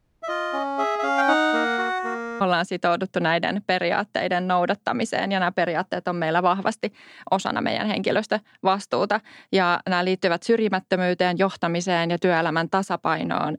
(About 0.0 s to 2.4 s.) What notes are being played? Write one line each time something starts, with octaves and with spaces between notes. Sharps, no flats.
E5
F4 D#5
C#4
G#4 E5
E5
C#4 F5
G5
D#4 F#5
A#3
F#4
A#3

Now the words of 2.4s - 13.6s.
ollaan sitouduttu näiden periaatteiden noudattamiseen ja nämä periaatteet on meillä vahvasti osana meidän henkilöstövastuuta ja nämä liittyvät syrjimättömyyteen, johtamiseen ja työelämän tasapainoon,